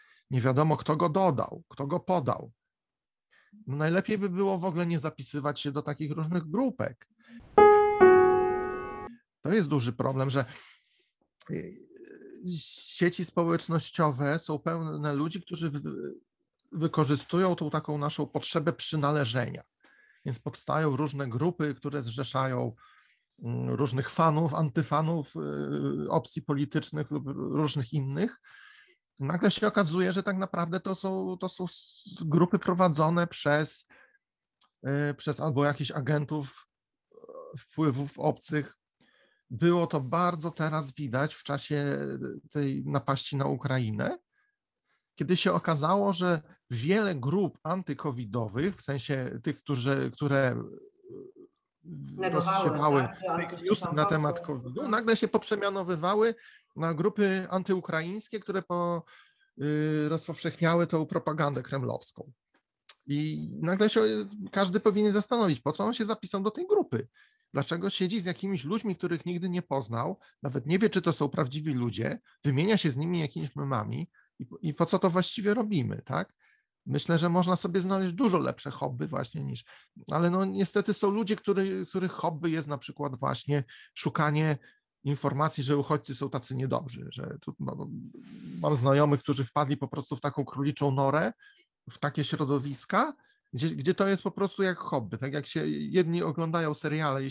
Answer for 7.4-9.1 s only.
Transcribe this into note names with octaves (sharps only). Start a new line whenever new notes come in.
G#4
F#4